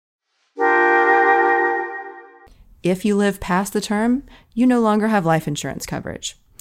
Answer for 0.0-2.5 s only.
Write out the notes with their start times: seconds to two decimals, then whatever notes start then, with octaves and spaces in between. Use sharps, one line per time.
0.57 D4 F4 G4 A#4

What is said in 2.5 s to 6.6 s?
If you live past the term, you no longer have life insurance coverage.